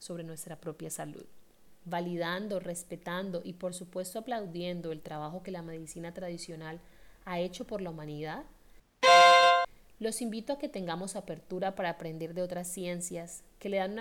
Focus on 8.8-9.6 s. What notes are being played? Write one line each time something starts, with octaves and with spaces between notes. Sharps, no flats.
C5 F5